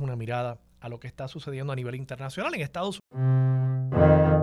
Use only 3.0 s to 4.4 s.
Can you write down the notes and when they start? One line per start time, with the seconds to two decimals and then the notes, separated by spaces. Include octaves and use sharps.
3.14 C3
3.92 F2 D#3